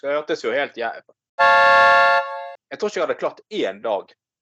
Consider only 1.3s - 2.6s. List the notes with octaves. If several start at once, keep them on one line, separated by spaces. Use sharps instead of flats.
C#5 F5 A5